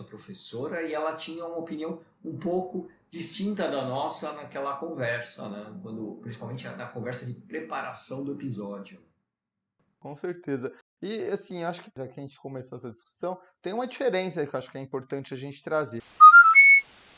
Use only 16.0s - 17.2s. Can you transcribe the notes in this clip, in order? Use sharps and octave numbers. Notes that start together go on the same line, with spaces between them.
D#6
F6
E6
C#7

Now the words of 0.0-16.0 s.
professora, e ela tinha uma opinião um pouco distinta da nossa naquela conversa, né? Quando, principalmente na conversa de preparação do episódio. Com certeza. E assim, acho que já que a gente começou essa discussão, tem uma diferença que eu acho que é importante a gente trazer,